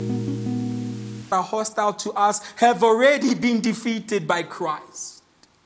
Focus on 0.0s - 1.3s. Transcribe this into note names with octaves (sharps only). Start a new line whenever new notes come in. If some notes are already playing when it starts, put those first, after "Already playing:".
Already playing: A#2 G#3 D#4 F#4 A#4
B3
C#4
B3